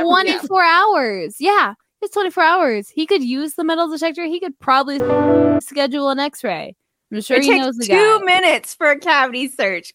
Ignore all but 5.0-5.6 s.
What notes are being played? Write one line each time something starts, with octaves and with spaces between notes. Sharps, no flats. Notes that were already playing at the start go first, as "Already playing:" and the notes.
Already playing: G2 B2 B3
D4
G2
E4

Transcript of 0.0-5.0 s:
24 hours yeah has 24 hours he could use the metal detector he could probably